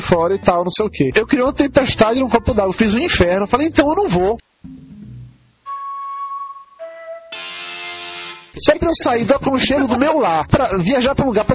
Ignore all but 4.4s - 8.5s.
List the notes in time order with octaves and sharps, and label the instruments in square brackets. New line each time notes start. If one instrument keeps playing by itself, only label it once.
[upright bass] C4
D3
G#3
B1
C#3
[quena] C#6
E5
[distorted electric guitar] F4 A4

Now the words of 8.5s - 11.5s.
Se é eu sair do aconchego do meu lar, pra viajar pra um lugar pra